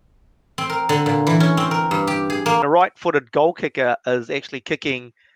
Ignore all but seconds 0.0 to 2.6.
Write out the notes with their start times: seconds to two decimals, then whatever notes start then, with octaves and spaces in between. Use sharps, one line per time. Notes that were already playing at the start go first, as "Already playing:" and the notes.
0.58 C4
0.70 A#4
0.89 D3
1.06 A#2
1.27 E3
1.40 C#4
1.57 C4
1.71 A#4
1.91 G2
2.07 G4
2.30 G#4
2.46 A#3